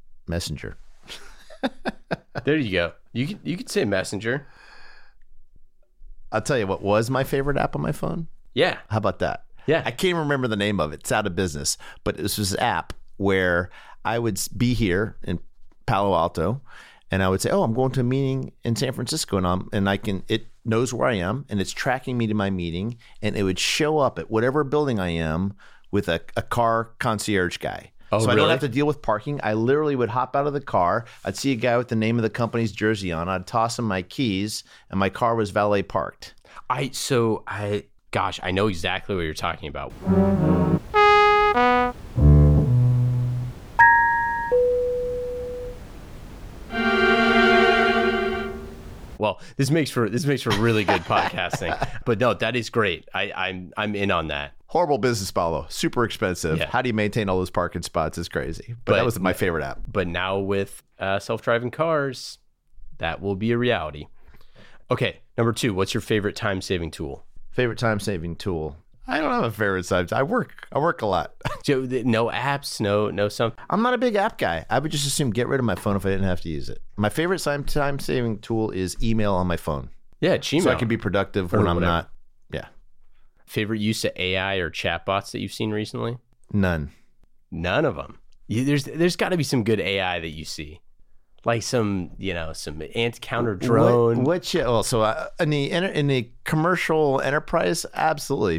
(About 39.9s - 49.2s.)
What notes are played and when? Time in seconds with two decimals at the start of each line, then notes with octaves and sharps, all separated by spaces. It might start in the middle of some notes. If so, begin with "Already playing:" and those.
40.02 F#2 F#3 G3
40.39 F2 D#3 F#3
40.95 G#4
41.54 B3
42.17 D2
42.62 B2
43.79 A#5 G#6 A#6
44.52 B4
46.72 A3 A#3 F#4 G4 F5 G5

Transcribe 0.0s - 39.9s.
Messenger. There you go. You could you could say Messenger. I'll tell you what was my favorite app on my phone. Yeah, How about that? Yeah. I can't remember the name of it. It's out of business, but this was an app where I would be here in Palo Alto and I would say, "Oh, I'm going to a meeting in San Francisco," and I'm and I can it knows where I am and it's tracking me to my meeting, and it would show up at whatever building I am with a, a car concierge guy. Oh, so I don't have to deal with parking. I literally would hop out of the car. I'd see a guy with the name of the company's jersey on. I'd toss him my keys, and my car was valet parked. I so I gosh, I know exactly what you're talking about.